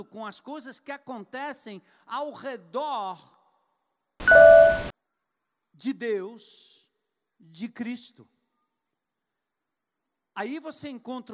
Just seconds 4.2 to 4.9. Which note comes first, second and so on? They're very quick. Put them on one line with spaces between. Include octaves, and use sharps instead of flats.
F#6 E5 D5